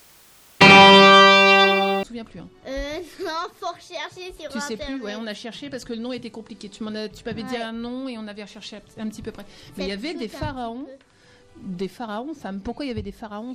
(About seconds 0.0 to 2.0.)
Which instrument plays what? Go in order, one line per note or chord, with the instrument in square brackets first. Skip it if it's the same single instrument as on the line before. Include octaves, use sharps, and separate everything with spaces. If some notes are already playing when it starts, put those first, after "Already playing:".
[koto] G3 [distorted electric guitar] G4